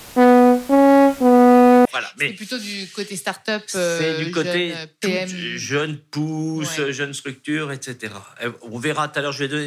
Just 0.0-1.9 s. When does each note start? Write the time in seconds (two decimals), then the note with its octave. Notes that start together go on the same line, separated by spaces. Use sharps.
0.17 B3
0.70 C#4
1.22 B3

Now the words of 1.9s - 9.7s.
voilà. Mais c'est plutôt du côté start-up, euh, c'est du côté jeune, PM. jeune pousse, jeune structure, etc. On verra tout à l'heure, je vais donner